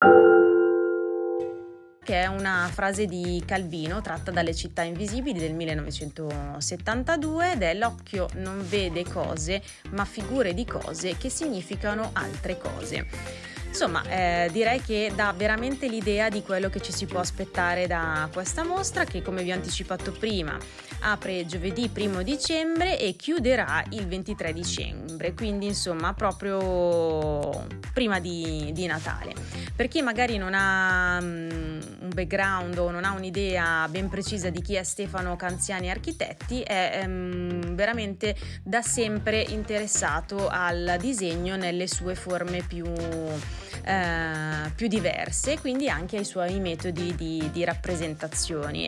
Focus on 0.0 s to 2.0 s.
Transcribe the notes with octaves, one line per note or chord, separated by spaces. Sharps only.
F4 A4 B4 G5 F6